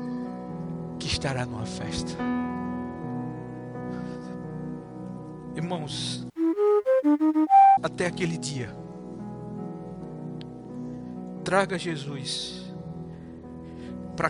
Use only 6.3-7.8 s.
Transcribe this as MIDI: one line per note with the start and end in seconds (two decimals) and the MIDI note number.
6.37 6.55 64
6.56 6.78 68
6.86 6.99 72
7.04 7.14 62
7.20 7.30 63
7.34 7.44 63
7.49 7.74 79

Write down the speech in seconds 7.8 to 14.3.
até aquele dia, traga Jesus para